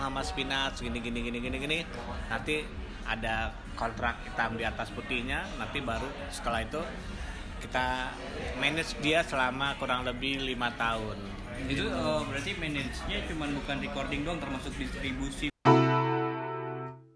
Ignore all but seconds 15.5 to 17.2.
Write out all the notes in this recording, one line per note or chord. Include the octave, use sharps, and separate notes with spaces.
C3 E4 F#4 A4 B5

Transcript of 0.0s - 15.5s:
sama Spinach? Gini gini gini gini gini. Nanti ada kontrak hitam di atas putihnya. Nanti baru setelah itu kita manage dia selama kurang lebih lima tahun. Itu eh, berarti manage-nya cuma bukan recording doang termasuk distribusi,